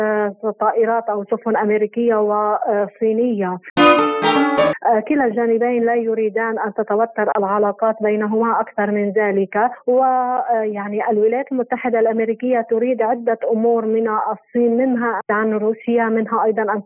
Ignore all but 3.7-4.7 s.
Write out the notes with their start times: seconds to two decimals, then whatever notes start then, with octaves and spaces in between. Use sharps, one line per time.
3.77 B3 D4 F4
3.98 A4
4.22 A3 G4 A#4
4.35 C#4
4.58 D#2 C#5 D5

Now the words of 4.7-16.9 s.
آه، كلا الجانبين لا يريدان أن تتوتر العلاقات بينهما أكثر من ذلك. ويعني الولايات المتحدة الأمريكية تريد عدة أمور من الصين منها عن روسيا منها أيضا أن